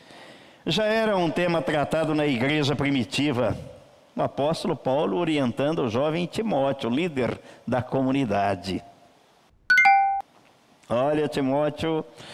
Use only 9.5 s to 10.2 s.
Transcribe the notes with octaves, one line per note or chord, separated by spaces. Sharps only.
F#6
C7
G5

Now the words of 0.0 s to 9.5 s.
já era um tema tratado na igreja primitiva. O apóstolo Paulo orientando o jovem Timóteo, líder da comunidade.